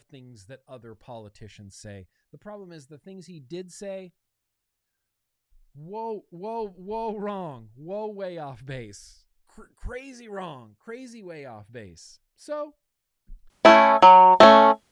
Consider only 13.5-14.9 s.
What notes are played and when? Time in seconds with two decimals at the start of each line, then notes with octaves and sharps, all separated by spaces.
13.65 A3 C#4 E4
14.02 F#3
14.40 A3 C#4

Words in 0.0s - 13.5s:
things that other politicians say. The problem is the things he did say, whoa, whoa, whoa, wrong. Whoa, way off base. Cr- crazy wrong. Crazy way off base. So